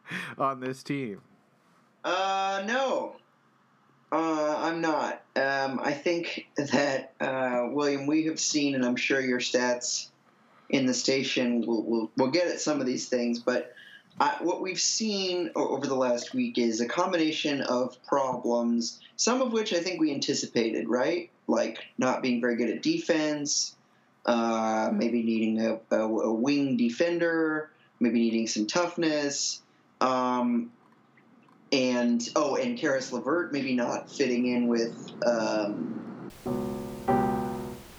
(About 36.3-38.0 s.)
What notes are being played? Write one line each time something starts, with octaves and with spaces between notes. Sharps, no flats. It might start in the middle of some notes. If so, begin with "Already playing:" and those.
C#2 B2 F#3
C#2 B2 F#3 G4